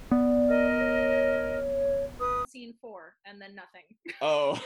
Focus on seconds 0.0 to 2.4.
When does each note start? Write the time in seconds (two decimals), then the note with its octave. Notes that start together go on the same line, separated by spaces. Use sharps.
0.11 B3 D5
0.49 A#4 D#5 F6
0.80 C#5
2.19 B4 D#6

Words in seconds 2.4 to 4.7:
Scene Four, and then nothing. Oh,